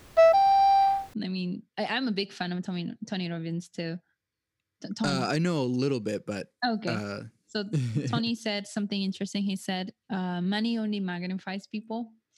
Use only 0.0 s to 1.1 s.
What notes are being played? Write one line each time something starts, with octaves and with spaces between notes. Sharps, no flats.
E5
G5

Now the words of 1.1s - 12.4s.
I mean, I, am a big fan of Tony Tony Robbins too. Tony. Uh, I know a little bit, but okay. Uh, so Tony said something interesting. He said, uh, "Money only magnifies people."